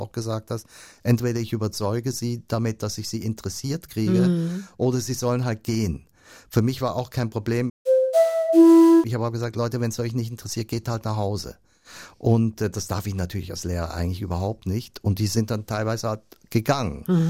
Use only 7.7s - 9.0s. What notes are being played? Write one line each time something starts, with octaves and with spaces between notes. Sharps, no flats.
C5
E5
E4